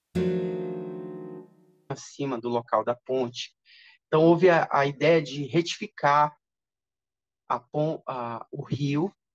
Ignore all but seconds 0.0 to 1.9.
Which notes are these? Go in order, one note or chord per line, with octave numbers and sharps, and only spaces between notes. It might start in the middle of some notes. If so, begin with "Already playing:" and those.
D#3 F3 F#3 A3 D4 F4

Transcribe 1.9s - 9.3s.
acima do local da ponte. Então, houve a, a ideia de retificar a, a, o rio,